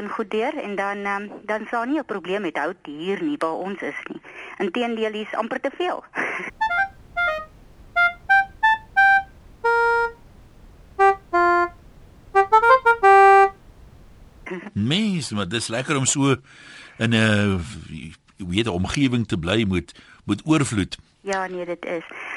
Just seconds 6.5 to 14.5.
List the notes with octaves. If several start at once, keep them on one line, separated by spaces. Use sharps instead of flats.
A5
F5
G5
F5
D#5
F5
G5
A5
G5
A#4
G4
F4
G4
A4
A#4
C5
A#4
G4